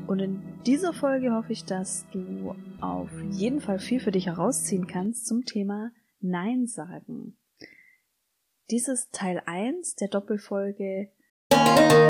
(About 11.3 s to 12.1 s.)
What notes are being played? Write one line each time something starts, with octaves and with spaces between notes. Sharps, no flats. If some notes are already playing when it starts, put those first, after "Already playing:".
D#2 C#4
F4
D#4
D#3